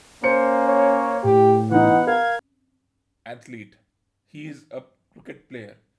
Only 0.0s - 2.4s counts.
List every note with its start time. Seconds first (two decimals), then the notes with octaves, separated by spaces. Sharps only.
0.24 A#3 C#4 C5 C#7
0.67 C#5
1.24 A2 G4
1.71 E3 B3 D#4 F#5
2.07 A#4 F5 G#6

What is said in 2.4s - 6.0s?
athlete. He is a cricket player.